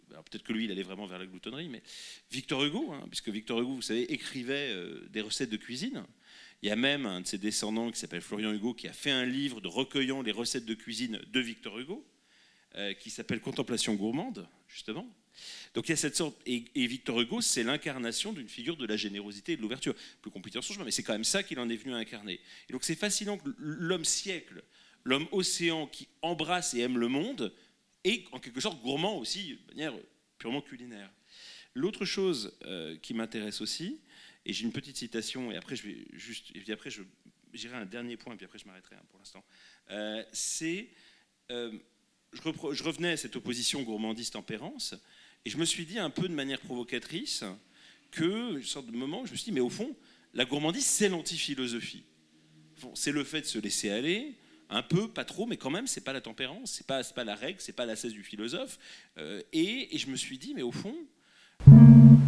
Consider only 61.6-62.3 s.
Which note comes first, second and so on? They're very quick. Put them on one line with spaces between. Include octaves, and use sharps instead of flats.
C#3 A3 A#3